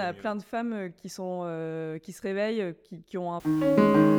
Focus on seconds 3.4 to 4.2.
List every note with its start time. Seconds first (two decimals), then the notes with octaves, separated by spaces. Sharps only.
3.45 D#3
3.61 C#4
3.77 G#3
3.94 D#3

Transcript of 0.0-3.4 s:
a mieux. plein de femmes euh, qui, sont, euh, qui se réveillent, euh, qui, qui ont un